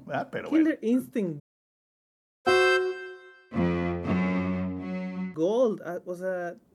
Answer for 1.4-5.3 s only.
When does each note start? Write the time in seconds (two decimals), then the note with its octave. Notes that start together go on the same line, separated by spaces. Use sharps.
2.47 F#4 C5 E6 G6
3.54 F2
4.05 F#2
4.80 F#3